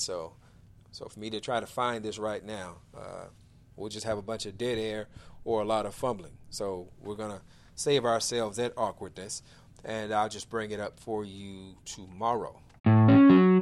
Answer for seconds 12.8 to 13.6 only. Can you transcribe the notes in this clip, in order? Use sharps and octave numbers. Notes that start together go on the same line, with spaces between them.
A2
C#4
F#3